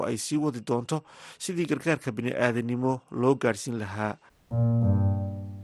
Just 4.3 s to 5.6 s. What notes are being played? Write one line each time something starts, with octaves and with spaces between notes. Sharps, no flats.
A#2
G2